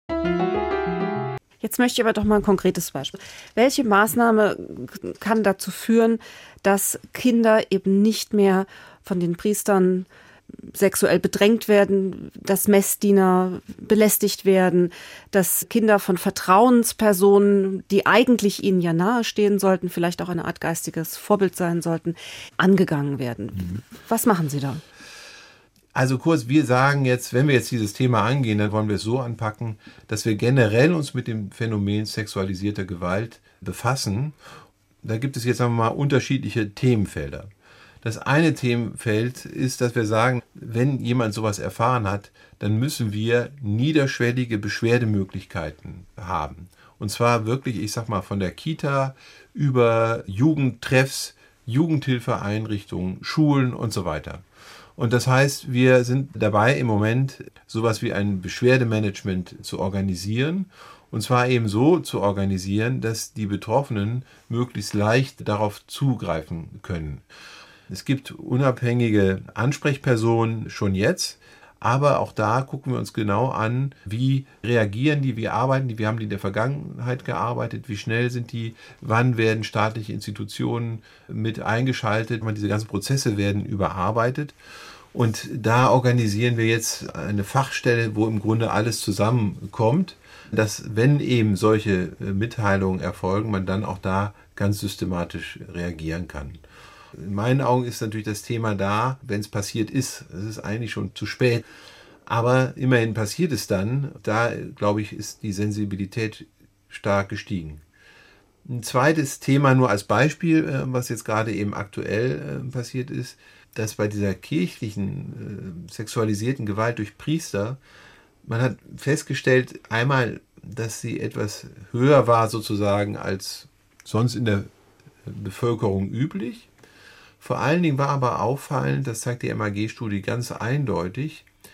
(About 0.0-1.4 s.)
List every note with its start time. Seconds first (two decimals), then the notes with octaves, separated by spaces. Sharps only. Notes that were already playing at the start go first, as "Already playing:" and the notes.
0.09 C#2 E4
0.24 F3 F4
0.39 G#3 F#4
0.54 C#2 G#4
0.71 C#2 G4
0.86 F3
1.00 G#3 G4
1.16 C3